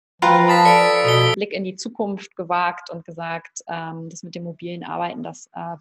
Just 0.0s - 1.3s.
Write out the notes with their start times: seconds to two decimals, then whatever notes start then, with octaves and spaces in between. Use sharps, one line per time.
0.22 F3 F4 B4 G5 A#5
0.48 F5 A5 D#6 A6 B6
0.65 A4 D5 F5 C#7 D7
1.05 B2 A4 D#6 C#7 G7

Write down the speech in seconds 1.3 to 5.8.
Blick in die Zukunft gewagt und gesagt, ähm, das mit dem mobilen Arbeiten, das äh,